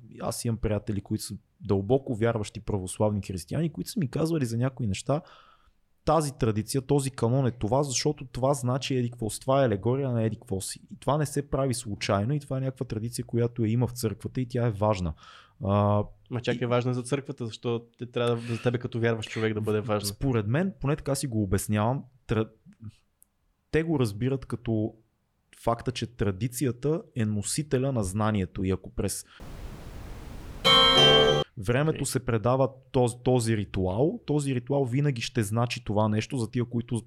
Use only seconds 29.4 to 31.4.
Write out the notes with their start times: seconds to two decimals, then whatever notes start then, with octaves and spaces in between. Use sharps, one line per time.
30.65 A#3 C4 C#6 G7
30.96 D2 G4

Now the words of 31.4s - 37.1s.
времето Окей. се предава този, този ритуал, този ритуал винаги ще значи това нещо за тия, които